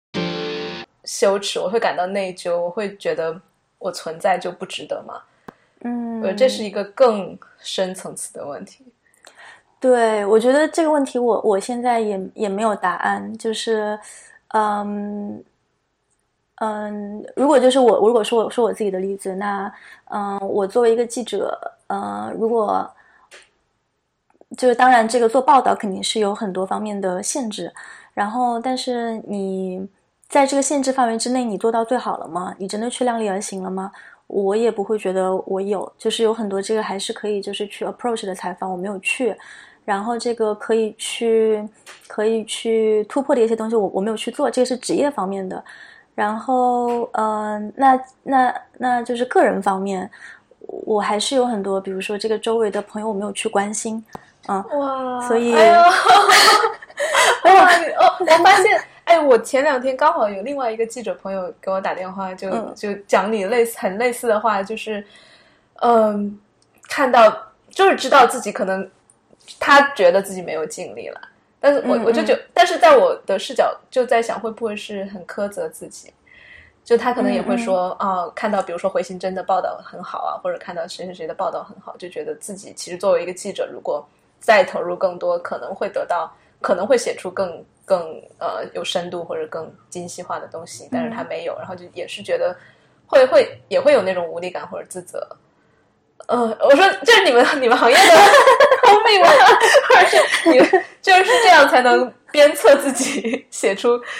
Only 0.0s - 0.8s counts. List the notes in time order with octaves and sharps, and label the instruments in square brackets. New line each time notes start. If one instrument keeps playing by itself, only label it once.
[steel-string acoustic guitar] F3 G3 [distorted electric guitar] A#3 G5 [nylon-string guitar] D4 A4 C5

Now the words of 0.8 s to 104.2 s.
羞耻，我会感到内疚，我会觉得我存在就不值得吗？嗯，呃，这是一个更深层次的问题。对，我觉得这个问题我我现在也也没有答案，就是，嗯嗯，如果就是我如果说我说我自己的例子，那嗯，我作为一个记者，呃，如果就是当然这个做报道肯定是有很多方面的限制，然后但是你在这个限制范围之内，你做到最好了吗？你真的去量力而行了吗？我也不会觉得我有，就是有很多这个还是可以就是去 approach 的采访，我没有去，然后这个可以去可以去突破的一些东西我，我没有去做，这个是职业方面的。然后，嗯、那那那就是个人方面，我还是有很多，比如说这个周围的朋友我没有去关心，嗯，哇所以哎呦，哇，你哦，我发现，哎，我前两天刚好有另外一个记者朋友给我打电话，就、嗯就讲你类似很类似的话，就是，嗯，看到就是知道自己可能他觉得自己没有尽力了，但是我嗯我就觉，但是在我的视角就在想，会不会是很苛责自己？就他可能也会说啊、看到比如说回形针的报道很好啊，或者看到谁谁谁的报道很好，就觉得自己其实作为一个记者，如果再投入更多，可能会得到，可能会写出更更呃有深度或者更精细化的东西，但是他没有，然后就也是觉得会会也会有那种无力感或者自责。呃，我说这是你们你们行业的通病吗？或者是你就是这样才能鞭策自己写出